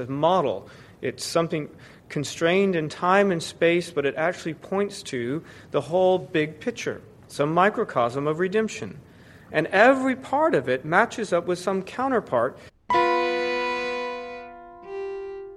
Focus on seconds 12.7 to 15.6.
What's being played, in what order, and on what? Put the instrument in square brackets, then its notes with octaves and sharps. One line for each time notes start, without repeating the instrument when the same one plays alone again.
[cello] B3 B4 [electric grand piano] F4 B5
[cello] G4